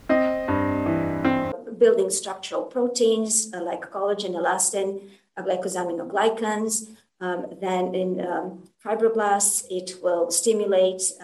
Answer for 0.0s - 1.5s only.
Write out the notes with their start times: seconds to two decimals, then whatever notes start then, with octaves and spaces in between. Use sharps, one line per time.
0.09 C4 D#5
0.48 G2
0.86 E3
1.24 C4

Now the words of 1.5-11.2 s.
building structural proteins like collagen, elastin, glycosaminoglycans. Um, then in um, fibroblasts, it will stimulate